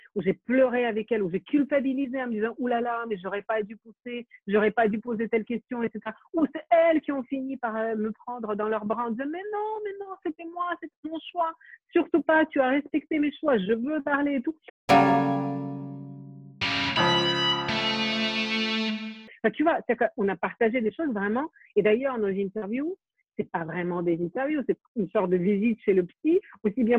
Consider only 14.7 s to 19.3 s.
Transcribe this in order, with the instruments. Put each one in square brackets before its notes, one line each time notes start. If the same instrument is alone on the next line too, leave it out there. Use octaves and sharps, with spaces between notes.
[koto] C#3 F#3 G3 A#3 A4 G#5
[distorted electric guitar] C#3 G3
[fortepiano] C#2 F3 [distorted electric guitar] B5
[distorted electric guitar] A3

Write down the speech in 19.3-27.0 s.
Enfin, tu vois, qu'on a partagé des choses vraiment. Et d'ailleurs, nos interviews, c'est pas vraiment des interviews, c'est une sorte de visite chez le psy, aussi bien